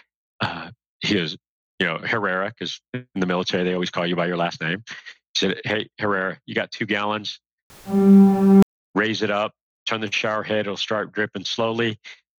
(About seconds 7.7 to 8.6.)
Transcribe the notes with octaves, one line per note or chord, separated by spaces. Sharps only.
G3
G3